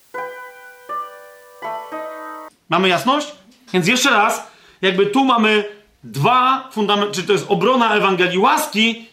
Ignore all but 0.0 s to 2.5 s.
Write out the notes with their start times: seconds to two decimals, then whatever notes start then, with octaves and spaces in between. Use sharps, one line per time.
0.14 B4 G5
0.89 D5
1.62 A3 B5
1.92 D#4